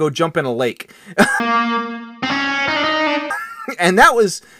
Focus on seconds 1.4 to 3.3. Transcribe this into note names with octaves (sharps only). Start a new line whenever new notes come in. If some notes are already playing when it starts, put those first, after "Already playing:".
Already playing: A#3
C4
C#4
D#4
D4
D#4
D4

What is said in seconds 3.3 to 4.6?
and that was